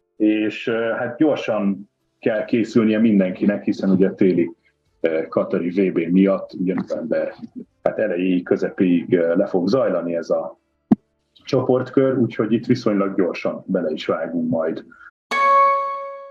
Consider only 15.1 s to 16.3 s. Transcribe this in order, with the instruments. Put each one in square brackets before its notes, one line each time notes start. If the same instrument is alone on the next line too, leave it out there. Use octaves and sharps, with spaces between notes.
[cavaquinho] C#5 C#6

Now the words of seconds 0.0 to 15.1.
és hát gyorsan kell készülnie mindenkinek, hiszen ugye téli Katari VB miatt ugye november hát elejéig, közepéig le fog zajlani ez a csoportkör, úgyhogy itt viszonylag gyorsan bele is vágunk majd